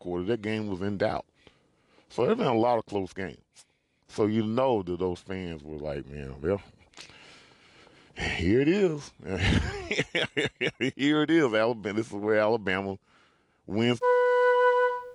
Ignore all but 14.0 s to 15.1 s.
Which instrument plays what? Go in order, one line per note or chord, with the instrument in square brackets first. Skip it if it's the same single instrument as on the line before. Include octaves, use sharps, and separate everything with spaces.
[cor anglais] B4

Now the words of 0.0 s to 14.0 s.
quarter, that game was in doubt. So there's been a lot of close games. So you know that those fans were like, man, well, here it is. here it is, Alabama. This is where Alabama wins